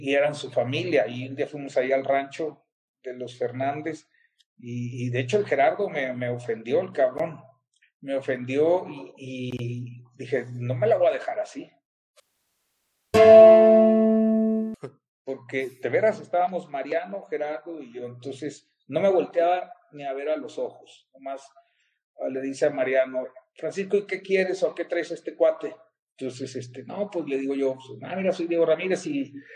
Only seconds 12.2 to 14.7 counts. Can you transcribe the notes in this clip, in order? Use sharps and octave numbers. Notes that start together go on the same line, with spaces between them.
A3 E4 F4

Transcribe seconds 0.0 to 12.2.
Y eran su familia. Y un día fuimos ahí al rancho de los Fernández y, de hecho el Gerardo me, me ofendió, el cabrón me ofendió y, dije, no me la voy a dejar así.